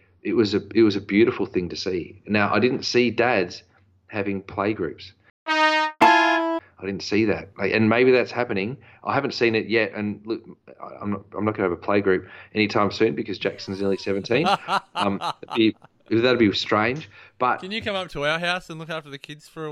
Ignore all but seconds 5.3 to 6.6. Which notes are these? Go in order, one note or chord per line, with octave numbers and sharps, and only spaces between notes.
D#4
E4 F4 G#5 A5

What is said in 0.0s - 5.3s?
it was a it was a beautiful thing to see. Now I didn't see dads having play groups.